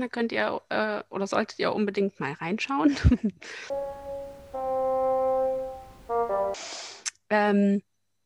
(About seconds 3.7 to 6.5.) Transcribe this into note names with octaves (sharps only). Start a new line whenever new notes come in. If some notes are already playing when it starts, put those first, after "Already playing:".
Already playing: C#4
C4
A#3
G3